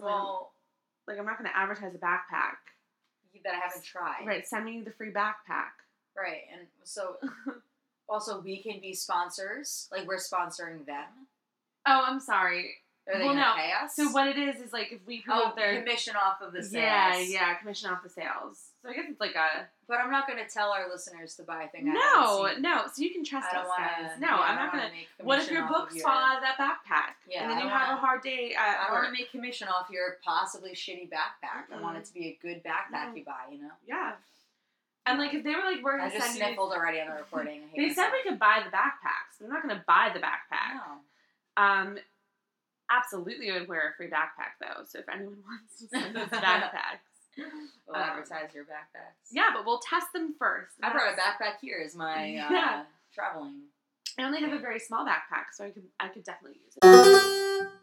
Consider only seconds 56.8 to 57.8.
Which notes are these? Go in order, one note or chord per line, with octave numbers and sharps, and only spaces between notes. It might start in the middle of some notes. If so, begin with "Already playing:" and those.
F#3
B3
G4
G4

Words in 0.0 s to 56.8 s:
So Well, like I'm not going to advertise a backpack. that I haven't tried. Right, send me the free backpack. Right, and so also we can be sponsors. Like we're sponsoring them. Oh, I'm sorry. Are they Well, no. pay us? So what it is is like if we promote Oh, their commission off of the sales. yeah yeah commission off the sales. So I guess it's like a But I'm not going to tell our listeners to buy a thing. No no. So you can trust I us, want guys. No, yeah, I'm not gonna. make What if your books your- fall out of that backpack? Yeah, and then you don't have a hard day I don't want to make commission off your possibly shitty backpack. I want it to be a good backpack you buy. You know. Yeah. And like if they were like we're gonna just send you sniffled already on the recording. They said we could buy the backpacks. They're not going to buy the backpack. No. Um, absolutely, would wear a free backpack though. So if anyone wants to send us backpacks, We'll Um, advertise your backpacks. Yeah, but we'll test them first. I brought a backpack here as my uh, Yeah. traveling. I only have a very small backpack, so I could I could definitely use a